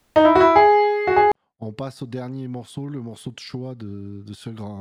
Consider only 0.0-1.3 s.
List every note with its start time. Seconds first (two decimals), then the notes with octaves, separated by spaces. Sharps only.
0.16 D#4
0.25 E4
0.35 F#4
0.40 E4
0.56 G#4
1.07 F#4
1.16 G#4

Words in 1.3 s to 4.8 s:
on passe au dernier morceau, le morceau de choix de,